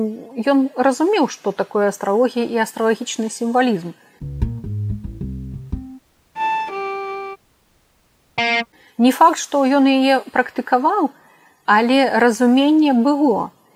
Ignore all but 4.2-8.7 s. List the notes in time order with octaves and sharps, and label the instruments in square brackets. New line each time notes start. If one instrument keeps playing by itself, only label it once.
[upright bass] C#2
A#2
G#2
G#3
A1
C2
C3
C4
[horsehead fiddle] A5
G4
[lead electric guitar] A#3